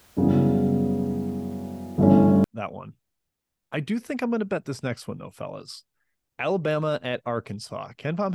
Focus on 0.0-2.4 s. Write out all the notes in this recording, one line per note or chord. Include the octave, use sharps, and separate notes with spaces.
F#2 C#3 E3 G3 B3
G1 G2 E3 A3 C#4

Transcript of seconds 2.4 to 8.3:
that one. I do think I'm gonna bet this next one though, fellas. Alabama at Arkansas. KenPom